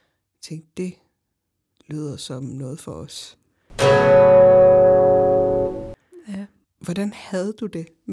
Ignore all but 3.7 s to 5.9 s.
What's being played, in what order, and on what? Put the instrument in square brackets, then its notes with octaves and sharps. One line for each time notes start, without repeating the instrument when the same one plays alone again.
[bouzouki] A2 C#3 F#3 B3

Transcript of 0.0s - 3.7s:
Tænkte, det lyder som noget for os.